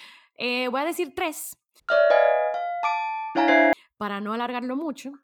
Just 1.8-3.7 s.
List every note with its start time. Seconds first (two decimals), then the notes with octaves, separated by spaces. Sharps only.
1.89 C#5 D5 E5 F6
2.10 B4 D#5 F5 G#5
2.54 F5
2.83 A5 D6 D7
3.35 D4 E4 C#5 F5 G#5 A#5
3.48 D4 C5 E5 G#6 C7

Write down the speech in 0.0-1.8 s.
Eh, voy a decir tres